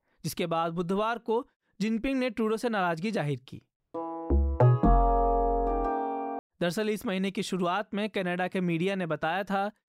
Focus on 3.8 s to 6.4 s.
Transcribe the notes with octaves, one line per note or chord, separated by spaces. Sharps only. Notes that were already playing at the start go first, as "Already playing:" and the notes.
E3
C#2
B2 G#4 C#5
F1 A#3 C#4
D#4 G4
G4 E5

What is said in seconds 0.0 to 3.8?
जिसके बाद बुधवार को जिनपिंग ने ट्रूडो से नाराज़गी ज़ाहिर की।